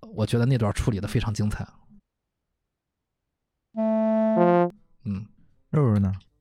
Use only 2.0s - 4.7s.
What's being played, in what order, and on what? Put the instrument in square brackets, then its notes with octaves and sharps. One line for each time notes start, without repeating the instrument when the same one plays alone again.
[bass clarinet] A3
[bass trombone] F3